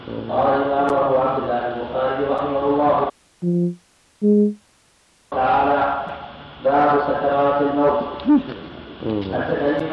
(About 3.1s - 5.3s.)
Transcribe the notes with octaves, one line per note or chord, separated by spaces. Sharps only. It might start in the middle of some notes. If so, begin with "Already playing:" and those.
F3
G#3